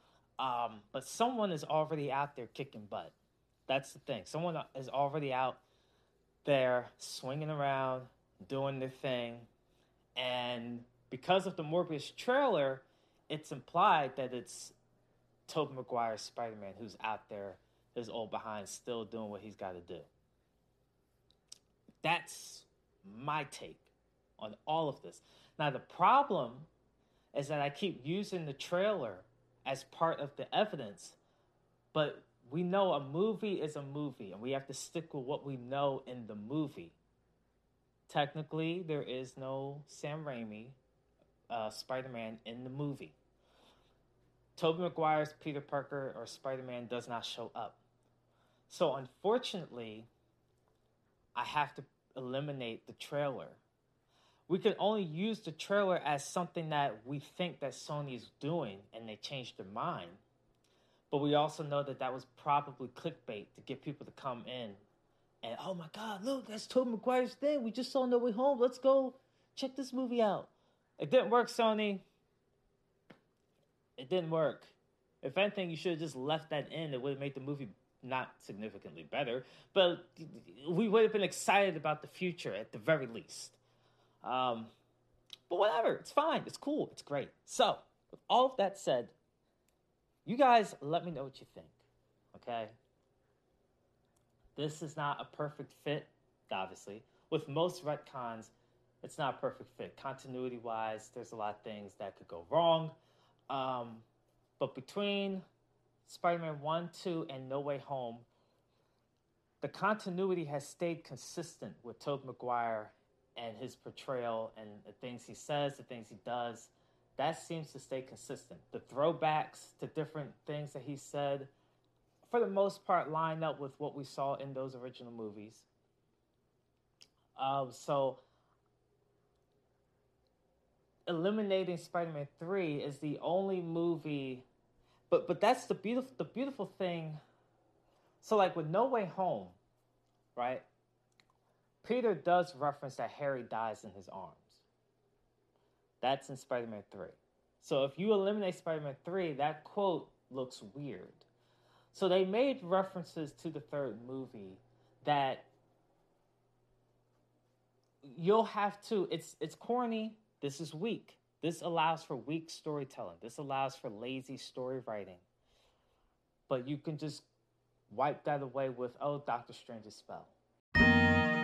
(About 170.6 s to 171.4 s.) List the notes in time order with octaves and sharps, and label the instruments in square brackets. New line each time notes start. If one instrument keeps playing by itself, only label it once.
[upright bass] F#2 B3 [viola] D#3 D#5 [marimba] F3 A#3 [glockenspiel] A#6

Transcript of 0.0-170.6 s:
Um, but someone is already out there kicking butt. That's the thing. Someone is already out there swinging around, doing their thing. And because of the Morbius trailer, it's implied that it's Tobey Maguire's Spider Man who's out there, his old behind, still doing what he's got to do. That's my take on all of this. Now, the problem is that I keep using the trailer as part of the evidence, but we know a movie is a movie and we have to stick with what we know in the movie. Technically, there is no Sam Raimi uh, Spider Man in the movie. Tobey Maguire's Peter Parker or Spider Man does not show up. So, unfortunately, I have to eliminate the trailer. We can only use the trailer as something that we think that Sony is doing and they changed their mind. But we also know that that was probably clickbait to get people to come in and, oh my God, look, that's Tobey Maguire's thing. We just saw No Way Home. Let's go check this movie out. It didn't work, Sony. It didn't work. If anything, you should have just left that in. It would have made the movie not significantly better, but we would have been excited about the future at the very least. Um, but whatever, it's fine, it's cool, it's great. So, with all of that said, you guys let me know what you think, okay? This is not a perfect fit, obviously. With most retcons, it's not a perfect fit. Continuity wise, there's a lot of things that could go wrong. Um, but between Spider Man 1, 2, and No Way Home, the continuity has stayed consistent with Tobey Maguire and his portrayal and the things he says, the things he does. That seems to stay consistent. The throwbacks to different things that he said, for the most part, line up with what we saw in those original movies. Um, so, eliminating Spider-Man Three is the only movie but but that's the beautiful the beautiful thing. So like with No Way Home, right? Peter does reference that Harry dies in his arms. That's in Spider-Man 3. So if you eliminate Spider-Man 3, that quote looks weird. So they made references to the third movie that you'll have to it's it's corny, this is weak. This allows for weak storytelling. This allows for lazy story writing. But you can just wipe that away with, oh, Doctor Strange's spell.